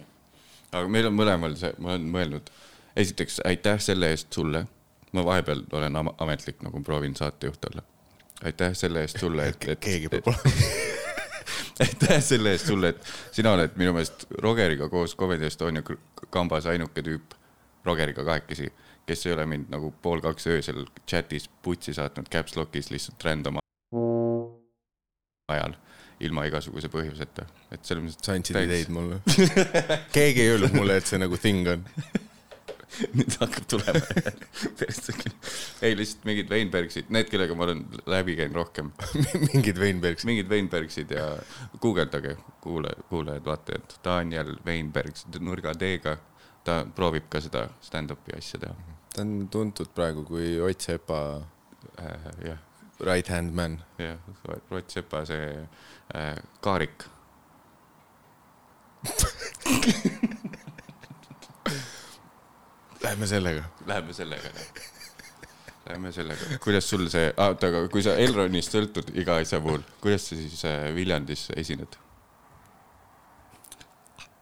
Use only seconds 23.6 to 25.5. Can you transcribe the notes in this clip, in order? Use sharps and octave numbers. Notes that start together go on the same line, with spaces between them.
A#2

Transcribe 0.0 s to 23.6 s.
aga meil on mõlemal see, ma olen mõelnud, esiteks aitäh selle eest sulle. ma vahepeal olen am- ametlik nagu proovin saatejuht olla. aitäh selle eest sulle, et, et. keegi peab olema. aitäh selle eest sulle, et sina oled minu meelest Rogeriga koos Comedy Estonia kambas ainuke tüüp, Rogeriga kahekesi, kes ei ole mind nagu pool kaks öösel chatis putsi saatnud caps lock'is lihtsalt random